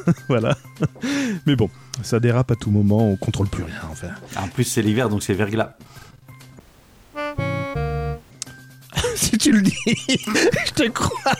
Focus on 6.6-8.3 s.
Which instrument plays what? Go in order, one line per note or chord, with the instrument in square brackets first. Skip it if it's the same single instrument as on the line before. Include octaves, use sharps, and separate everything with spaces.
[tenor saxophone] D4
[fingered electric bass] G#2 C3 E3 [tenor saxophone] C#4
[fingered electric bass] C#2 D3 [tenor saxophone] A#3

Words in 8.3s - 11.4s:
si tu le dis, je te crois.